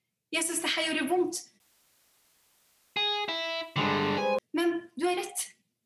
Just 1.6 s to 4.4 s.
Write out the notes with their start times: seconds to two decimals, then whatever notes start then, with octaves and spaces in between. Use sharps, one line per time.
2.97 G#4
3.29 E4
3.76 G2 D3 G3 G#3
4.17 B4 C5 G#5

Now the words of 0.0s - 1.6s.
jeg syns det her gjorde vondt,